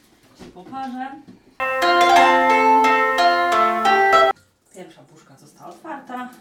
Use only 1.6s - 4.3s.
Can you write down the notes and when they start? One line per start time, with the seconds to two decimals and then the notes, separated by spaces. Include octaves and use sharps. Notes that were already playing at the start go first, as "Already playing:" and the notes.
Already playing: C4
1.82 F4
2.01 F5
2.09 G5
2.16 C4 A5
2.50 A4
2.84 C4
3.18 F4
3.52 A3
3.85 G4
4.13 E5